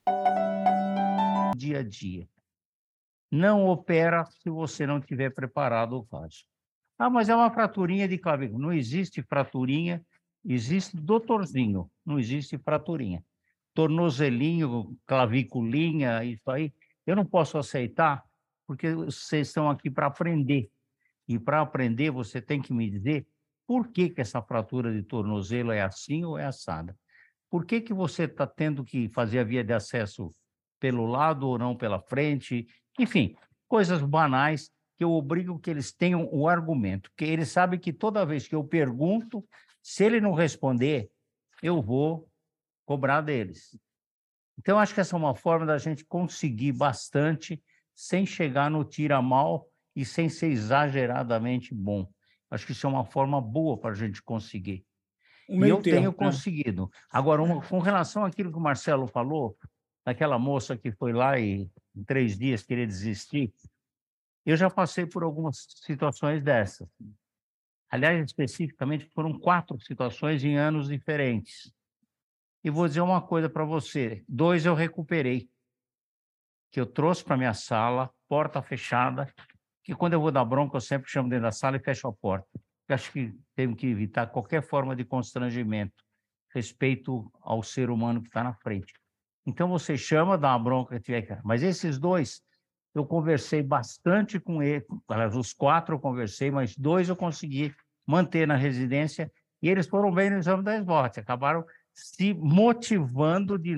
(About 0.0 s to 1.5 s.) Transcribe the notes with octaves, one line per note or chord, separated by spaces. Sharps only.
G3 F#5
F#5
E5
F#5
G5
A5
B5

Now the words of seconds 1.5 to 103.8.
dia a dia. Não opera se você não tiver preparado o caso. Ah, mas é uma fraturinha de clavícula. Não existe fraturinha, existe doutorzinho, não existe fraturinha. Tornozelinho, claviculinha, isso aí, eu não posso aceitar, porque vocês estão aqui para aprender. E para aprender, você tem que me dizer por que, que essa fratura de tornozelo é assim ou é assada. Por que, que você está tendo que fazer a via de acesso pelo lado ou não pela frente? Enfim, coisas banais que eu obrigo que eles tenham o argumento, porque eles sabem que toda vez que eu pergunto, se ele não responder, eu vou cobrar deles. Então, acho que essa é uma forma da gente conseguir bastante sem chegar no tira mal e sem ser exageradamente bom. Acho que isso é uma forma boa para a gente conseguir e eu tenho né? conseguido. Agora, uma, com relação àquilo que o Marcelo falou, daquela moça que foi lá e em três dias, querer desistir. Eu já passei por algumas situações dessas. Aliás, especificamente, foram quatro situações em anos diferentes. E vou dizer uma coisa para você: dois eu recuperei, que eu trouxe para minha sala, porta fechada, que quando eu vou dar bronca, eu sempre chamo dentro da sala e fecho a porta. Eu acho que temos que evitar qualquer forma de constrangimento, respeito ao ser humano que está na frente. Então você chama, dá uma bronca que tiver. Mas esses dois, eu conversei bastante com ele, os quatro eu conversei, mas dois eu consegui manter na residência e eles foram bem no exame da SBOT, acabaram se motivando de